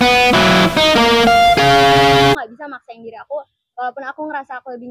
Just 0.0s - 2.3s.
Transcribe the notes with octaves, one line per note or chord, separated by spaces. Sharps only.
B3
F#3 E4
D#4
A#3 A#4
F5
G#4 F5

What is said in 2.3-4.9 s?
nggak bisa maksain diri aku walaupun aku ngerasa aku lebih